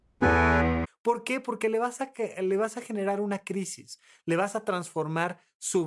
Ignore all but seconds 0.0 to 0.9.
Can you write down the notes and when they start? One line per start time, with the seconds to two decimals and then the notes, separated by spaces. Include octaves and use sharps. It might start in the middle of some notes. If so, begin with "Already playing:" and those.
0.22 E2 B3 A4 B4 G#5